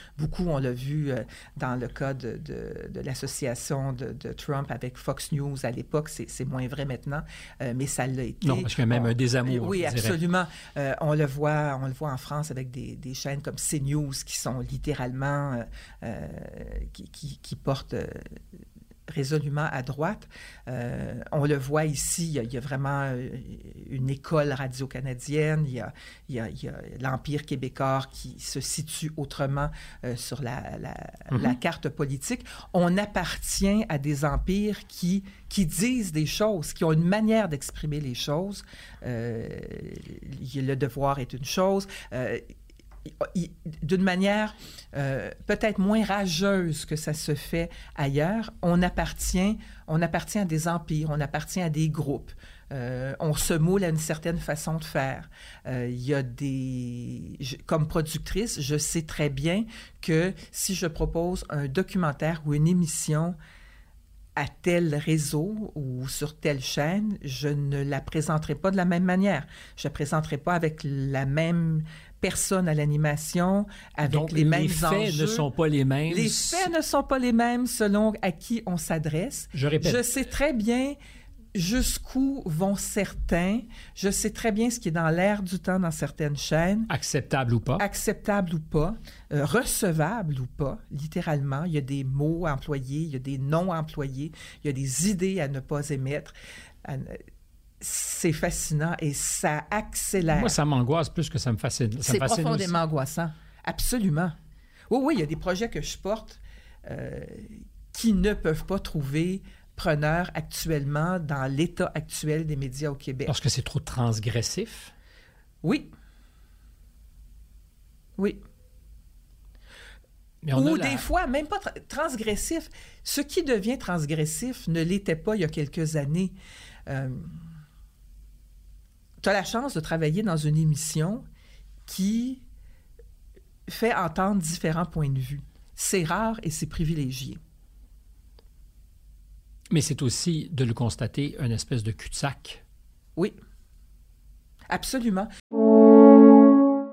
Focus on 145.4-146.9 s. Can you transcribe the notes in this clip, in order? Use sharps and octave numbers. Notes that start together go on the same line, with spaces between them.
A3 C#4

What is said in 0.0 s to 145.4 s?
Beaucoup, on l'a vu euh, dans le cas de, de- de l'association de, Trump avec Fox News à l'époque. C'est moins vrai maintenant, euh, mais ça l'a été. Non, parce qu'il y a même On- un désamour, Oui, absolument. On le voit, on le voit en France avec des, des chaînes comme CNews qui sont littéralement qui, qui, qui portent résolument à droite. Euh, on le voit ici, il y a, il y a vraiment euh, une école radio-canadienne, il y a, l'Empire québécois qui se situe autrement euh, sur la, la, la carte politique. On appartient à des empires qui, qui disent des choses, qui ont une manière d'exprimer les choses. Euh, le devoir est une chose. D'une manière euh, peut-être moins rageuse que ça se fait ailleurs, on appartient, on appartient à des empires, on appartient à des groupes. Euh, on se moule à une certaine façon de faire. Euh, Il y a des, comme productrice, je sais très bien que si je propose un documentaire ou une émission à tel réseau ou sur telle chaîne, je ne la présenterai pas de la même manière. Je la présenterai pas avec la même personne à l'animation, avec Donc, les mêmes faits enjeux. ne sont pas les mêmes. Les faits ne sont pas les mêmes selon à qui on s'adresse. Je répète. Je sais très bien jusqu'où vont certains. Je sais très bien ce qui est dans l'air du temps dans certaines chaînes Acceptable ou pas? acceptable ou pas, euh, recevable ou pas, littéralement. Il y a des mots employés, il y a des noms employés, il y a des idées à ne pas émettre. À C'est fascinant et ça accélère. Moi, ça m'angoisse plus que ça me fascine. C'est profondément aussi. angoissant. Absolument. Oui, oui, il y a des projets que je porte euh, qui ne peuvent pas trouver preneur actuellement dans l'état actuel des médias au Québec. Parce que c'est trop transgressif? Oui. Oui. Mais on Ou la- des fois, même pas tra- transgressif. Ce qui devient transgressif ne l'était pas il y a quelques années. tu as la chance de travailler dans une émission qui fait entendre différents points de vue. C'est rare et c'est privilégié. Mais c'est aussi de le constater une espèce de cul-de-sac. Oui. Absolument.